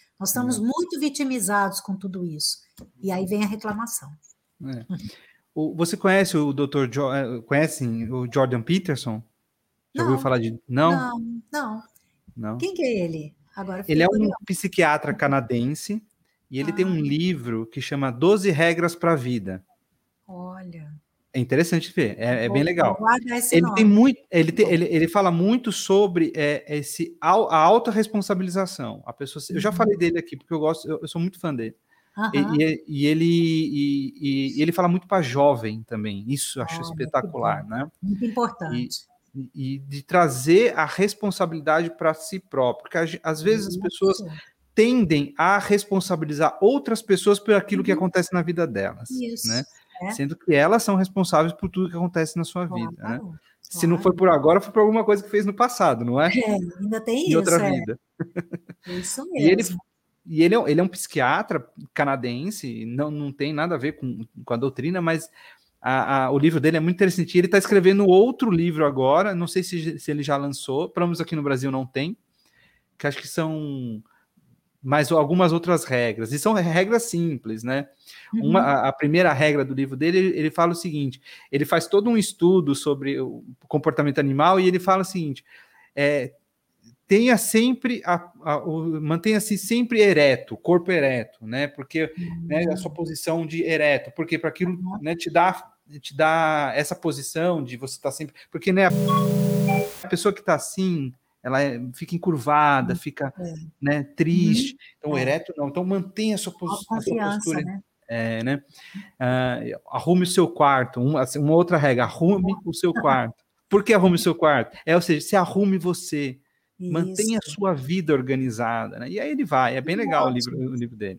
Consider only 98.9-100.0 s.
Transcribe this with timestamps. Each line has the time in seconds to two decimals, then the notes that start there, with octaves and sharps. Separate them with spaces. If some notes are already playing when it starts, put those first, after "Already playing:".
Already playing: C#3 E3 G3
99.08 C#6
99.68 G5